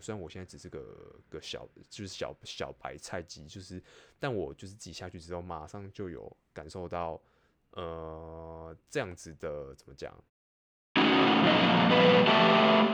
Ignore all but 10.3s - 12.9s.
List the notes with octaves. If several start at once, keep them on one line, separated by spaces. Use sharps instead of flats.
A2 C#4 D#4 F#4
F2 A#2 F#3 D#5
G2 A#2 F3 B3 B4
A3 F#4 G4 E5 G5 A5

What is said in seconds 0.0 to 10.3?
虽然我现在只是个个小，就是小小白菜鸡，就是，但我就是自己下去之后，马上就有感受到，呃，这样子的怎么讲，